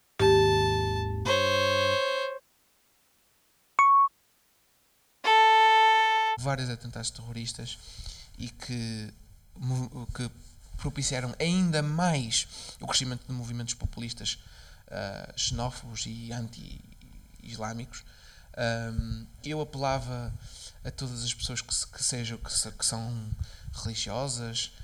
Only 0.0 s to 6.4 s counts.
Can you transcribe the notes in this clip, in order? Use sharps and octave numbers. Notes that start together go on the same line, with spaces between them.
G#1 D#2 G#2 G4 A5
G2 C5 C#5
C#6
A4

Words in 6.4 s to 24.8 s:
vários atentados terroristas e que, que propiciaram ainda mais o crescimento de movimentos populistas ah, xenófobos e anti-islâmicos. Hum, eu apelava a todas as pessoas que, que sejam que, que são religiosas,